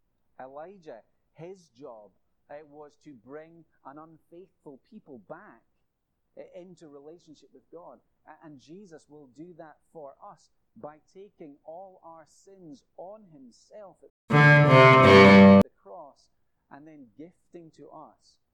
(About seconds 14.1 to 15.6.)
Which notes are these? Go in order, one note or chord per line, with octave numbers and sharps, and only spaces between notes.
D3
C3
G2 G3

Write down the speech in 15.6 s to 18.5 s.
the cross and then gifting to us